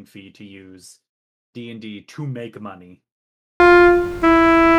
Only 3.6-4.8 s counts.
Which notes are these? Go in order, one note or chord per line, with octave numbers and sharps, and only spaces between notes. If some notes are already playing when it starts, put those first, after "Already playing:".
Already playing: F4
E4